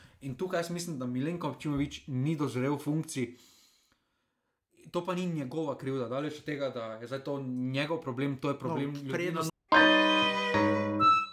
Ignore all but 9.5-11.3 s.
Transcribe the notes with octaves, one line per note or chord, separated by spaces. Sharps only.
G3 D#4 B4 C#5 D#5 C6 G6 A6
G#2 C#5 A#5
E6